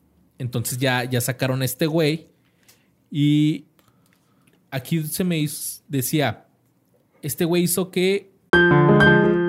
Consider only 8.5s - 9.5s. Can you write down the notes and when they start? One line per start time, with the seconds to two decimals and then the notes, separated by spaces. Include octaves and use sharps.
8.53 F3 G6
8.71 D3
8.89 G#3
9.00 G6
9.06 F3
9.24 F3